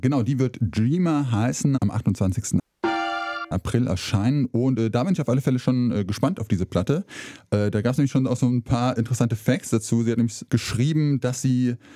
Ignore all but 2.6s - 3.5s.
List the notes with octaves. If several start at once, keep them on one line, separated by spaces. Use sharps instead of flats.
E4 D5 F5 G5 D6 F6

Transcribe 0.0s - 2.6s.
Genau, die wird Dreamer heißen, am 28.